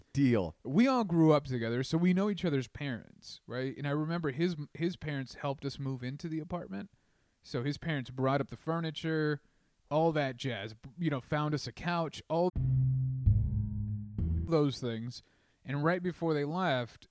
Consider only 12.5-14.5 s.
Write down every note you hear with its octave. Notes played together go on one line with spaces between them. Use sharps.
C3
G#2
E2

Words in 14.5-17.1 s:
those things. And right before they left,